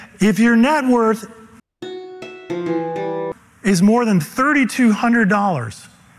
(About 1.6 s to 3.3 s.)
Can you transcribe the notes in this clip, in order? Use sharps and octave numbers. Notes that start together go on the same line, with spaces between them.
F#4
E5
F3
E3
G3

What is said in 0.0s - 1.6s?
If your net worth